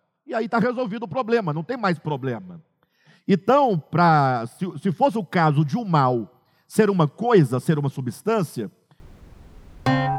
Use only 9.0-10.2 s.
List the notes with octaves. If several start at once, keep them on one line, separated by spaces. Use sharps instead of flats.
C#3 C4